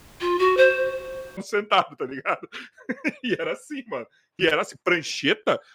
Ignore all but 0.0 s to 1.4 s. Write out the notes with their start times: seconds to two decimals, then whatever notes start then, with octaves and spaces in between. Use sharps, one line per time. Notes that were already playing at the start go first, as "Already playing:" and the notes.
0.21 F4
0.39 F#4
0.57 C5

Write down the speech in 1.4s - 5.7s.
no sentado, tá ligado? e era assim, mano. E era assim, prancheta,